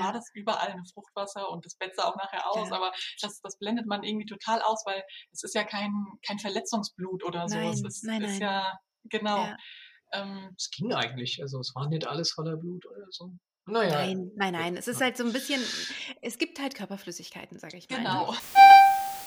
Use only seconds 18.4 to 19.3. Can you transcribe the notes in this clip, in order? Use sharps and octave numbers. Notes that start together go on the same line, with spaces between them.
G5